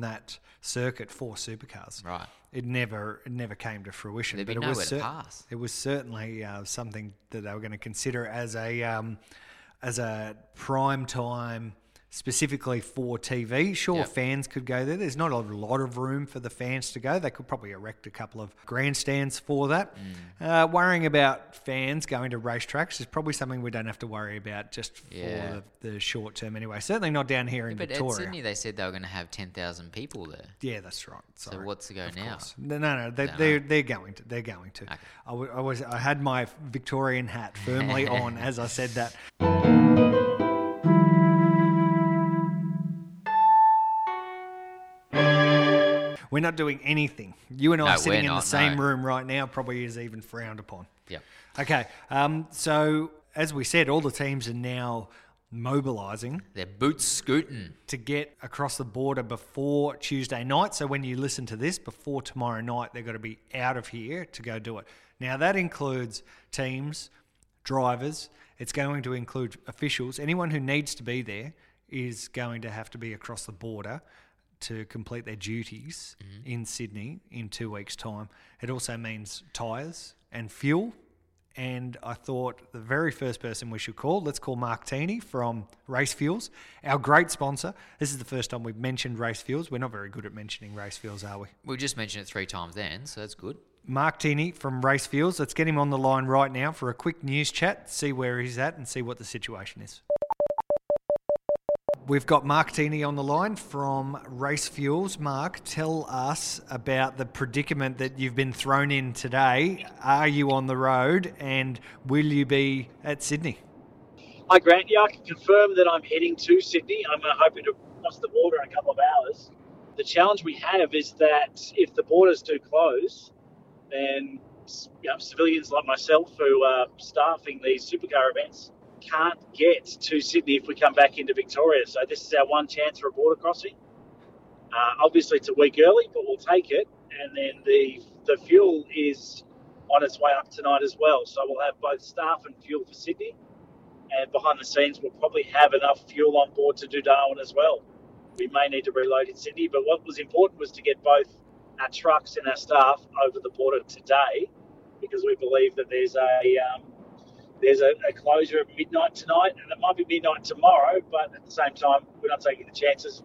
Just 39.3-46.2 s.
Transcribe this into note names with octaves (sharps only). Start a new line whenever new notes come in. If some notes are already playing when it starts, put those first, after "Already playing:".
F#2 E3 E4 A5
B2 D#3 E3 A#3 B3
A#2 A#3 B4 D#5
B4 C5
E4 G4
D#3 F3 G3 E4
A5
F#4
D3 G4 D5 G#6